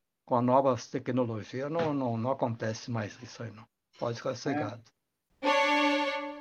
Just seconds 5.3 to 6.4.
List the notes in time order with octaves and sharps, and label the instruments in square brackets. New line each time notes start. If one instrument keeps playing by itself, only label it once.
[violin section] D4 C#5